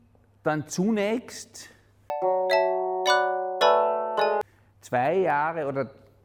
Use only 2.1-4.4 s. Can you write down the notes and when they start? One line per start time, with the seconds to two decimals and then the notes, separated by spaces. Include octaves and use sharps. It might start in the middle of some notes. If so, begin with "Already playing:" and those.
Already playing: D5 F#5 A5
2.22 F#3
2.50 C#5 E5 A5
3.06 D5 F#5 B5 D6 F#6
3.61 A3 B4 D5 G#5 B5 E6
4.17 G#3 A4 D5 G#5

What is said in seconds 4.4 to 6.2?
zwei Jahre oder